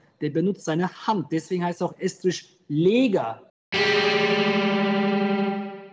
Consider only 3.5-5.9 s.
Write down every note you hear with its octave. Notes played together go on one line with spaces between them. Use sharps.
G3 G#3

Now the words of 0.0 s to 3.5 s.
der benutzt seine Hand. Deswegen heißt es auch Estrichleger.